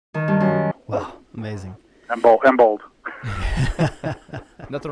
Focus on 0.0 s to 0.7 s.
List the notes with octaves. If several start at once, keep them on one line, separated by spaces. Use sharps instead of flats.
D#3
G2
F#2